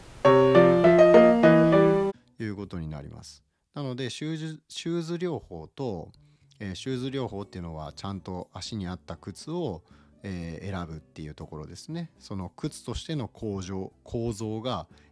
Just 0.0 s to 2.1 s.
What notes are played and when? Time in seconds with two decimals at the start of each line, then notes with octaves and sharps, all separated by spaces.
0.25 C3 C#5
0.55 F3 D5
0.84 F3 E5
0.99 D#5
1.14 A#3 D#5
1.43 E3 D#5
1.72 G3 D5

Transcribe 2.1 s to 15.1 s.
いうことになります。なのでシューズシューズ療法と、えー、シューズ療法っていうのはちゃんと足に合った靴を、えー、選ぶっていうところですね。その靴としての構造構造が、